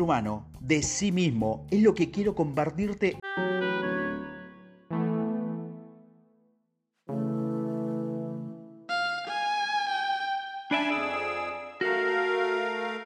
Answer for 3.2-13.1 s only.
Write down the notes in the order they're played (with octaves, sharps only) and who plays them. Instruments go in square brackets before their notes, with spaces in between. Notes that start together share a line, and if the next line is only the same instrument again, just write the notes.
[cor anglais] G4
[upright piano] F#3
[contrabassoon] A1 [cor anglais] B4
[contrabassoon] D1 [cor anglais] C#5
[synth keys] E3 A3 B3
[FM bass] C#3 [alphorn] E3 [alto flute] A3
[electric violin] F5
G#5
G5
[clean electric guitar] D4 D5 E5 [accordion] G#5 A5 B5
[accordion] F2 G#4 E6 [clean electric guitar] D5
[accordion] A3 A#4 F5 [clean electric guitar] F#4